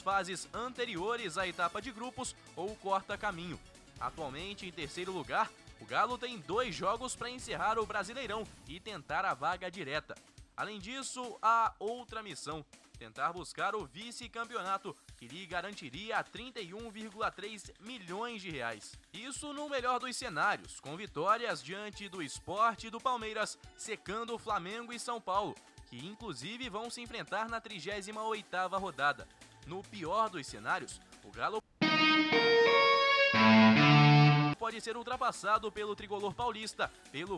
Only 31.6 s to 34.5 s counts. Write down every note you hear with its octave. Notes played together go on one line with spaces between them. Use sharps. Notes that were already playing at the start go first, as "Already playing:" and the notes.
D#4
A#4
C#5
A2
D3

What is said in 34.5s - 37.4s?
pode ser ultrapassado pelo tricolor paulista, pelo